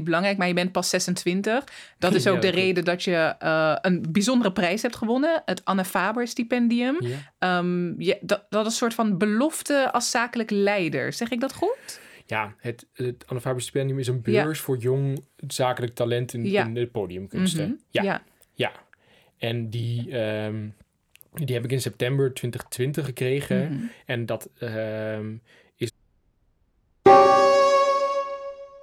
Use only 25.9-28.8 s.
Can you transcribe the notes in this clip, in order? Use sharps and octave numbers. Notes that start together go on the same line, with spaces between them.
G4 C#5